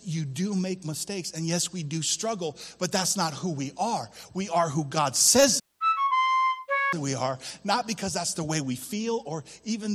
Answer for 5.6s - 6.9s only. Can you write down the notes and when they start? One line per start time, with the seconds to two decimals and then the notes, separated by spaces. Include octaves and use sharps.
5.81 E6
5.96 C#6
6.10 C6
6.68 C#5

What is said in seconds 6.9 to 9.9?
that we are, not because that's the way we feel or even